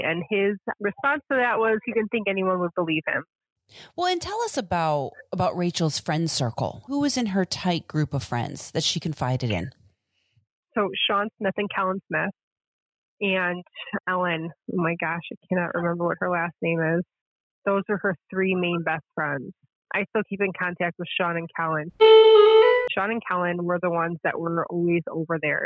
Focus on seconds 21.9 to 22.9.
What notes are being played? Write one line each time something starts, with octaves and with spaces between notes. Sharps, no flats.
A4
A4
G#4
A4
B4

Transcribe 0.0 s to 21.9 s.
And his response to that was he didn't think anyone would believe him. Well, and tell us about about Rachel's friend circle. Who was in her tight group of friends that she confided in? So Sean Smith and Kellen Smith and Ellen. Oh my gosh, I cannot remember what her last name is. Those are her three main best friends. I still keep in contact with Sean and Kellen.